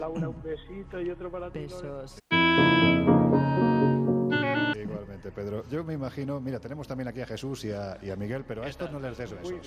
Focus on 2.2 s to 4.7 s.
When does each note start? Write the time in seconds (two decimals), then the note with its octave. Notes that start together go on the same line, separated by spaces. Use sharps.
2.32 F2 E4
2.58 C#3 F3 A#3 D#4
2.82 F2
3.07 C#3 F3 A#3 D#4
3.32 C#3 D#4
3.57 F#3 A#3
3.82 C#3
4.07 F#3 A#3
4.32 A#2 D4
4.43 C#4
4.54 D4 D#4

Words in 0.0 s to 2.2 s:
Laura, un besito y otro para ti. Besos.